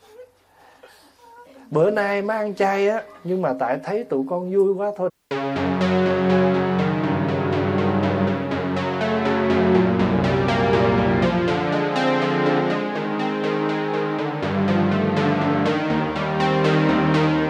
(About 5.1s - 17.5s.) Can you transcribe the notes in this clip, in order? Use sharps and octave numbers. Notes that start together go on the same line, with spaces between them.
C#3
F#2
F#3
F#2
C#3
F#2
D#3
G2
F#3
G2
D#3
G2
C#3
F#2
F#3
A3
C#3
F#2
A#2
C2
G3
A#3
A#2
C2
F3
D3
G#3
C4
F3
D3
G#3
D#3
C4
D#3
G#3
D#3
D3
G2
F3
A3
D3
G2
D#3
D#2
G3
C4
D#3
D#2
D#3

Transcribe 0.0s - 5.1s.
bữa nay má ăn chay á, nhưng mà tại thấy tụi con vui quá, thôi